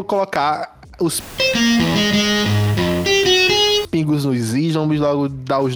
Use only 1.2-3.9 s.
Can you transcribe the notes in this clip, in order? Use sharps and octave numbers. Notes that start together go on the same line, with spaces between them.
C5
A#3
E2
G#3
G#3
G#2
F2
G4
F#4
G#4